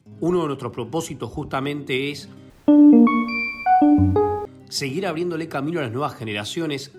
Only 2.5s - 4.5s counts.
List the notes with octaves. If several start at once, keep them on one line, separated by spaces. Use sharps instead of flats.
D4
A#3
C#6
D7
F#5
D4
F#2
G#4